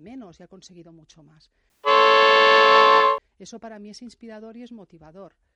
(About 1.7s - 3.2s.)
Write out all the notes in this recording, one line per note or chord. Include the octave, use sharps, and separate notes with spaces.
A4 C#5 C6